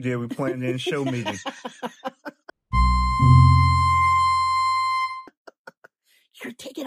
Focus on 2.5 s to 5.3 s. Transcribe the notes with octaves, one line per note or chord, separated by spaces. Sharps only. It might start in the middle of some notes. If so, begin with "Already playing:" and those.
B1 C6
F2 C3 B3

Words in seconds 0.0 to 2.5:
did. We planned in show meeting.